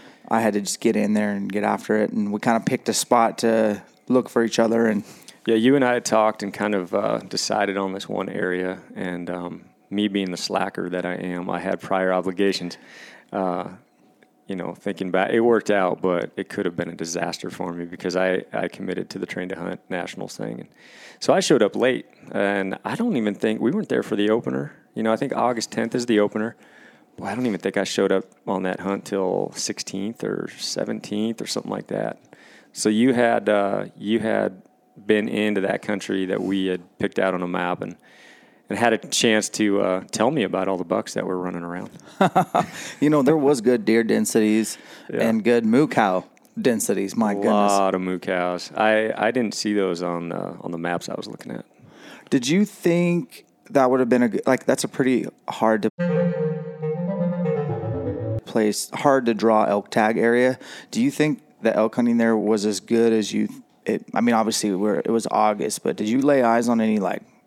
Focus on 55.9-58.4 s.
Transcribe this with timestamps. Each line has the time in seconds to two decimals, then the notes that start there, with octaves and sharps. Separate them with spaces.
55.99 F3
56.09 D#3
56.16 F3
56.33 D#3
56.82 D#3
56.95 F3
57.07 G3
57.19 F3
57.32 F3
57.44 D#3
57.56 D3
57.69 A#2
57.82 A2
57.93 F2
58.05 G2
58.18 A2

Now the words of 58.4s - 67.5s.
place, hard to draw elk tag area? Do you think the elk hunting there was as good as you? It, I mean, obviously we're, it was August, but did you lay eyes on any like